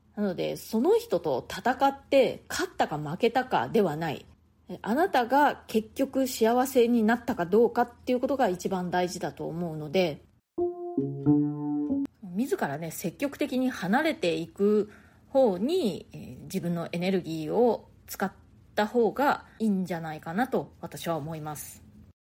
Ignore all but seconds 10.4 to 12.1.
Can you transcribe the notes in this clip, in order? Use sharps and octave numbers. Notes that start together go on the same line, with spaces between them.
F4
C#3
D3
C#4